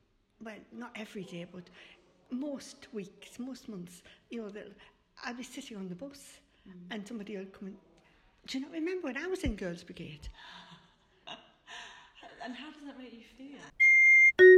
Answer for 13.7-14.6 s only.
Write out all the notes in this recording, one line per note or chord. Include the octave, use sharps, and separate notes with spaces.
C7
F#4 A#6